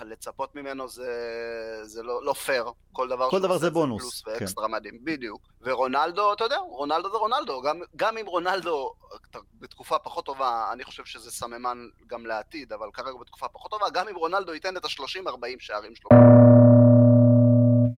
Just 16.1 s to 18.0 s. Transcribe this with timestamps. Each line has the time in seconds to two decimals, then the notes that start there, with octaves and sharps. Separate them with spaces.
16.11 A#2 B3 D5 D#5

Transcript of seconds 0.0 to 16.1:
לצפות ממנו זה, זה לא, לא פייר. כל דבר כל דבר עושה זה בונוס, פלוס כן. ואקסטרה מדהים, בדיוק. ורונלדו, אתה יודע, רונלדו זה רונלדו. גם, גם אם רונלדו בתקופה פחות טובה, אני חושב שזה סממן גם לעתיד, אבל כרגע בתקופה פחות טובה, גם אם רונלדו ייתן את ה-30-40 שערים שלו